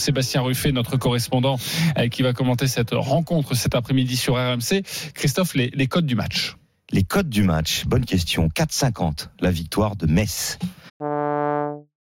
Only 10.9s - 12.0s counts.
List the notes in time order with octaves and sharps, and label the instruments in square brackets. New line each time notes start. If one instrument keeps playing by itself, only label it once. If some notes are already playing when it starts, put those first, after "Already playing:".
[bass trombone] D3